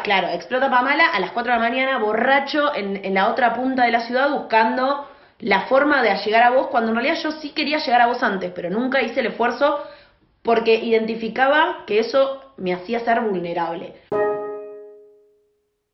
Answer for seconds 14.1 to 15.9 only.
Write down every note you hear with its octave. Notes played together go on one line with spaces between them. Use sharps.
G#4 D#5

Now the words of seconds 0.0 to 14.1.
Claro, explota pa' mala a las 4 de la mañana, borracho, en, en la otra punta de la ciudad buscando la forma de llegar a vos, cuando en realidad yo sí quería llegar a vos antes, pero nunca hice el esfuerzo porque identificaba que eso me hacía ser vulnerable.